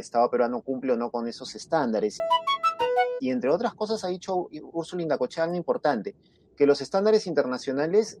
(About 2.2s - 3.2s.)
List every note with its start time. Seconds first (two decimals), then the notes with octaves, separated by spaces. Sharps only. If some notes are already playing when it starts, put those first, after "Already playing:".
Already playing: E5
2.30 B5
2.47 C#6
2.63 E6
2.79 B4 A#5
2.96 F#5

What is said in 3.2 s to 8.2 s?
Y entre otras cosas ha dicho Úrsula Indacochea algo importante, que los estándares internacionales